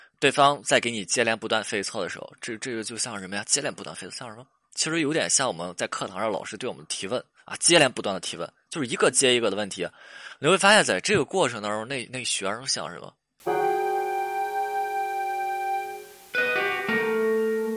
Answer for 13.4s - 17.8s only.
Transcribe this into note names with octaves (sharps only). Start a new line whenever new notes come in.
F#3 G#4 F#5 G5
B4 D#5
F#4 G4
A3 A#4